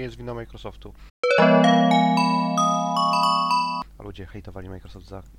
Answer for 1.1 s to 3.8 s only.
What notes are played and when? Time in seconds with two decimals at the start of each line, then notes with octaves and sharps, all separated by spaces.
1.23 B4
1.31 C#5
1.38 F3 G#3 B3 D#5
1.64 F5
1.91 G#5
2.17 B5
2.58 D#6
2.97 C#6
3.13 B5
3.23 C#6
3.51 B5